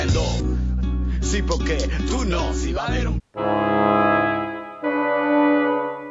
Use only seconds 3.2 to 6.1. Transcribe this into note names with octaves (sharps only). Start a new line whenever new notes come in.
C#2 G#2 E4 G#4
C#3 D4 B4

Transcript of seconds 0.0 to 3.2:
en dos. Sí, porque tú no. Si va a haber un